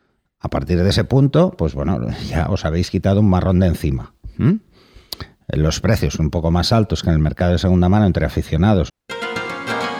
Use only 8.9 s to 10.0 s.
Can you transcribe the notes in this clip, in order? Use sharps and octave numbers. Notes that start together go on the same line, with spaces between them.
A#4 C5
B3 F4 A#4 B4 F5
F4 G4 C5 F5
C#4
G#3 A#3 B3 C#4 G4 C5
C#4 A#4 F#5 G#5